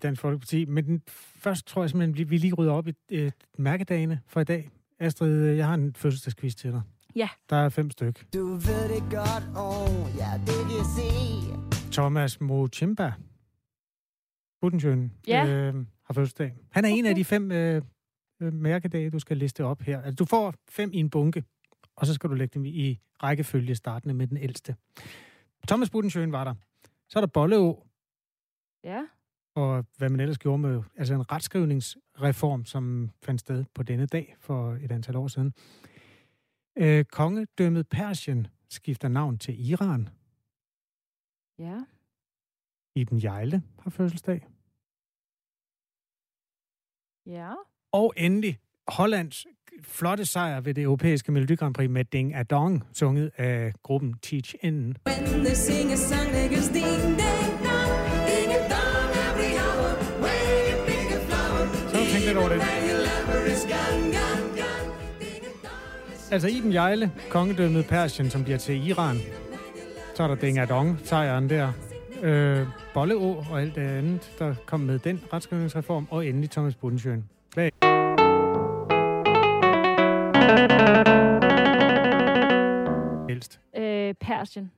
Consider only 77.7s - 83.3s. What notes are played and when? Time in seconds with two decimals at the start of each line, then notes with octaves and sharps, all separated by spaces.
77.82 D#3 F#4
78.18 F#2 A4
78.54 G#1
78.90 E3 G#4
79.25 G#1 G#4
79.35 A4
79.43 G#4
79.62 F#3 F#4
79.73 E4
79.84 F#4
79.98 F#3 E4
80.34 C#2 C#4
80.41 B3
80.49 A3
80.57 B3
80.70 C#2 B3
80.79 A3
80.87 G#3
80.95 A3
81.06 C#2 A3
81.42 F#3 B3
81.50 C#4
81.57 B3
81.65 C#4
81.73 B3
81.79 C#2 C#4
81.89 B3
81.96 C#4
82.04 B3
82.12 F#3 C#4
82.19 B3
82.27 C#4
82.35 B3
82.42 C#4
82.50 F#3 B3
82.86 D#2